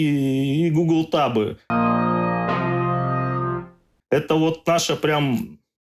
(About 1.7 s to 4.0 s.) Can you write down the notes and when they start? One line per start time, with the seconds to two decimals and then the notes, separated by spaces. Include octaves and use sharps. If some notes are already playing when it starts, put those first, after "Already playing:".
Already playing: A#1 A#2 F3 A#3 D#5
2.48 C2 C3 F3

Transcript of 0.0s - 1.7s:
и Google Табы.